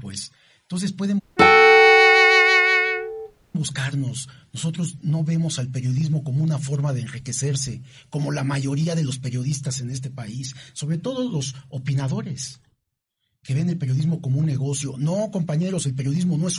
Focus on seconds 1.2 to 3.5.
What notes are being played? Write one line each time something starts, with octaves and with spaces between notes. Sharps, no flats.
F#4 A4 G5